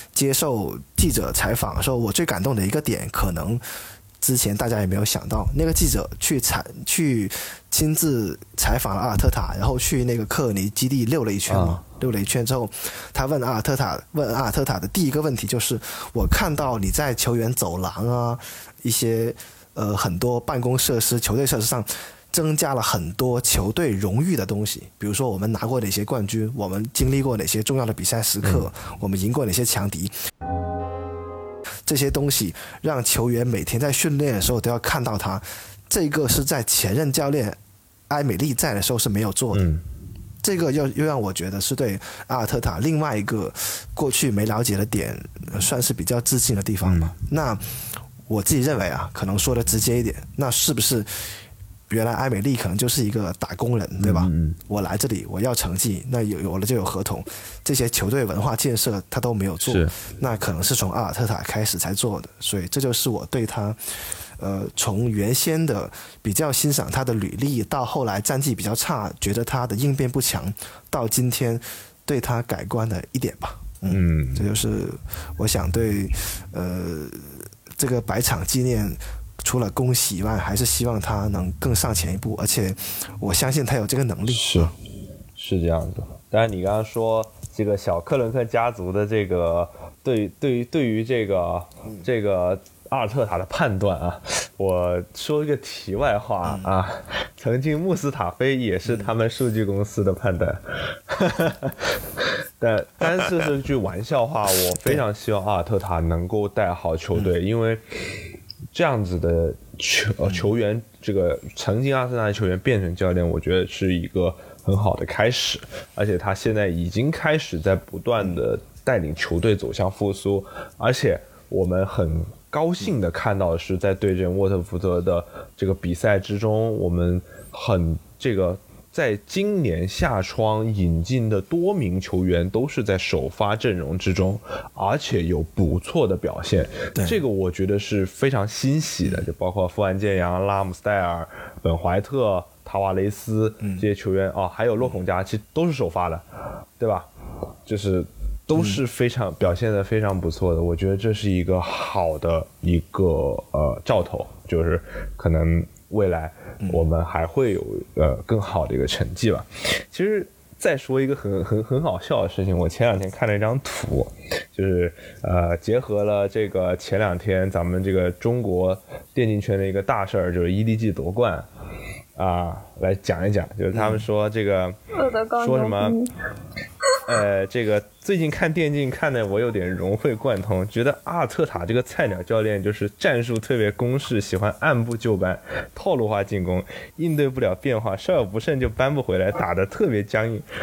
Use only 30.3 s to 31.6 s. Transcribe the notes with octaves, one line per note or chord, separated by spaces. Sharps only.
F2 G#3 C#4 B4
C4 G#4
B2